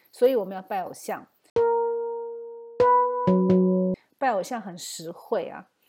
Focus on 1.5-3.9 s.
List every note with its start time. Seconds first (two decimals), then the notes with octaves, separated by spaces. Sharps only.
1.56 A#4
2.80 B4
3.27 F#3
3.50 F#3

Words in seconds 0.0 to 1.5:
所以我们要拜偶像，